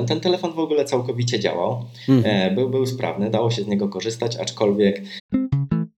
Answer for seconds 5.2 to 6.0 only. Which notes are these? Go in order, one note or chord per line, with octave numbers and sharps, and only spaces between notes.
G#3 C4
C#3
E3 A3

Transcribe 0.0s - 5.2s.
Ten telefon w ogóle całkowicie działał. Mhm. Był, był sprawny, dało się z niego korzystać, aczkolwiek